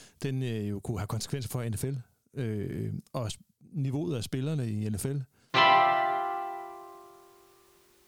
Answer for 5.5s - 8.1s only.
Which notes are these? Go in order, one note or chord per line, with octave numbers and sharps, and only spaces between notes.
F4 G4 D5 E5 B5 C6